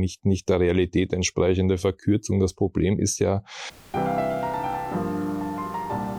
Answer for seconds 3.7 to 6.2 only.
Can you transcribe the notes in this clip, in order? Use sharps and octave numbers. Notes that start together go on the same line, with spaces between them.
C2 C3 E3 G5
F5
E5
F5
A#5
A5
G5
A5
G2 F3 A#3
A5
C6
A#5
C2 A#2 G3 A5